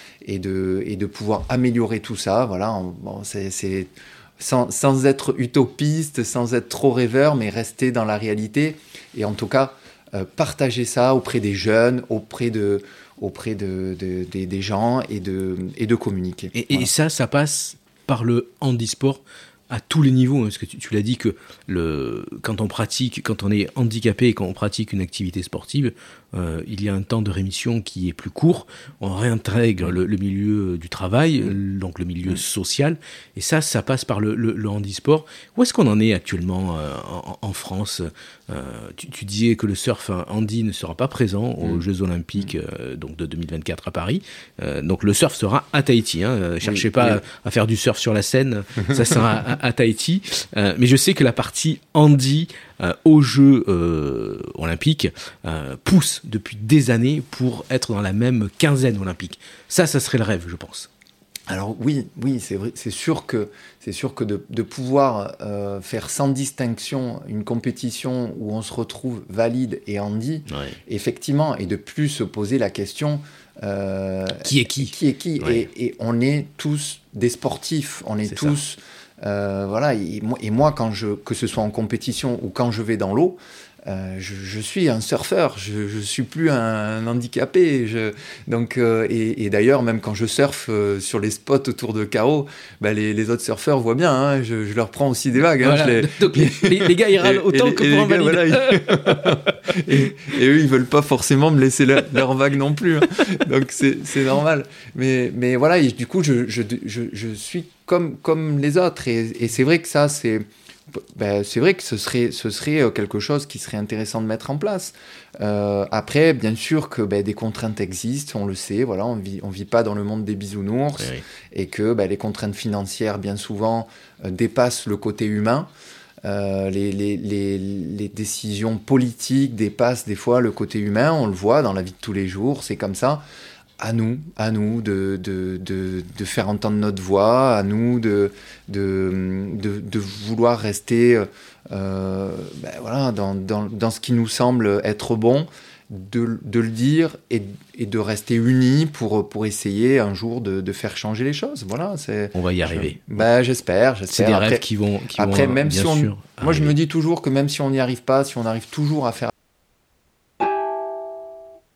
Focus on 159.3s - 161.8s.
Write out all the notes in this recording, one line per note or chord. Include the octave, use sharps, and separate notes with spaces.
E4 G4 G#5 A5